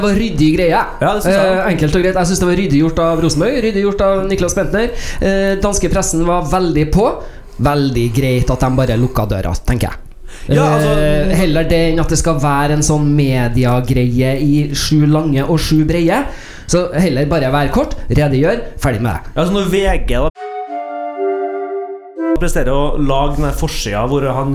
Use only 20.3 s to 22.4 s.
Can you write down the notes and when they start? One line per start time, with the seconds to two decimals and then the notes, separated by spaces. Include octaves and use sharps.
20.37 G#4 F#5
20.67 D4 F5
21.16 G4
22.17 E4 C5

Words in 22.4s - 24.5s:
presterer å lage den forsida hvor han